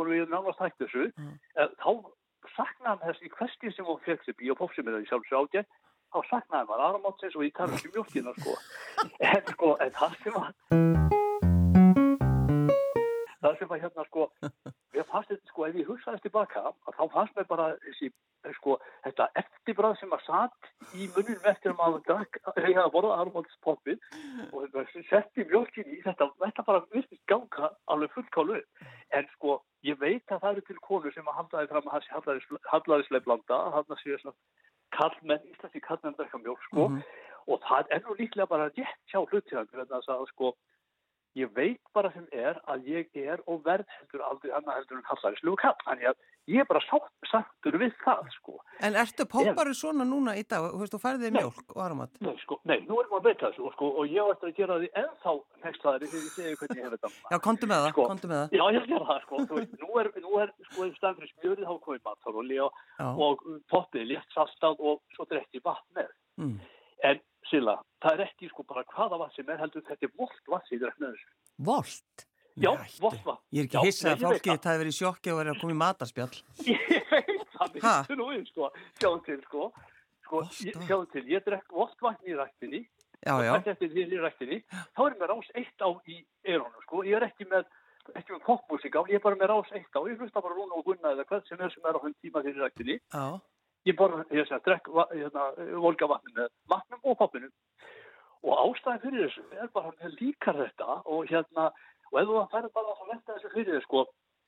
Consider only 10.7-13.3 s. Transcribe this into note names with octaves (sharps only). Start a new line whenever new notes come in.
E3
D#2
G#4
F2
F#3
C#4
C2
D3
C#5
A#4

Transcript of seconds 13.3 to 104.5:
það sem að hérna, sko, ég fannst þetta, sko, ef ég hugsaðist tilbaka, að þá fannst mér bara þessi, sko, þetta eftirbræð sem að satt í munum eftir að maður drakk, ég hafði borðað armóðspoppið og þetta setti mjölkin í þetta, þetta bara virtist ganga alveg fullkálu. En sko, ég veit að það eru til konur sem að því fram að þessi hallaðislega blanda, hann að séu svona kallmenn, íslenski kallmenn drekka mjölk, sko, og það er nú líklega bara rétt hlutjöðan, þannig að það, sko, ég veit bara sem er að ég er og verð heldur aldrei annað heldur en hallaríslegu kall. Þannig að ég er bara sátt, sattur við það, sko. En ertu poppari svona núna í dag? Þú færðið Nei. mjólk og aromat. Nei, sko, nei, nú erum við að breyta þessu, sko, og ég á eftir að gera því ennþá nextlaðri þegar ég segi hvernig ég hef þetta. Já, komdu með það, komdu með það. Já, ég gera það, sko. Þú veist, nú er, nú er, sko, í staðan fyrir smjörið þá komið mataroli og, og poppið létt saltað og svo drekki vatn með. Mm. En, Silla, það er ekki, sko, bara hvaða vatn sem er heldur, þetta er volt vatn drekk. Já, vatn. Ég er ekki hissað að það. þetta hefur verið í sjokki og verið að koma í matarspjall. Ég veit það, við nú við, sko, sjáum til, sko. Sko, sjáum til, ég drekk volt vatn í rættinni Já, já. Þetta eftir því í rættinni, þá er mér rás eitt á í erónu, sko. Ég er ekki með, ekki með popmusik á, ég er bara með rás eitt á. Ég hlusta bara Rúna og Gunna eða hvað sem er sem er á hún tíma fyrir rættinni. Já, Ég bara, ég sem drekk va- hérna, volga vatnum vatnum og poppinu. Og ástæðin fyrir þessu er bara líkar þetta og hérna, og ef þú færð bara að velta þessu fyrir þér, sko,